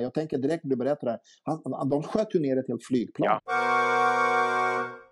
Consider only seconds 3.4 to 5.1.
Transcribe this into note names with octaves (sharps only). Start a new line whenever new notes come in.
B2 A#4 C5 F#5 C#6 D6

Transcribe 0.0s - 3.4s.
Jag tänker direkt när du berättar det här, han, de sköt ju ner ett helt flygplan ja.